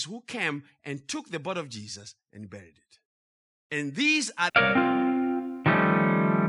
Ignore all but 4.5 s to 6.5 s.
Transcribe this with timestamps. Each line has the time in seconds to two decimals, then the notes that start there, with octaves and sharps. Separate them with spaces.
4.56 C2 A#4 C#5 D5 F5
4.75 C4 F4
5.66 D#3 F3 G3 A3 C#4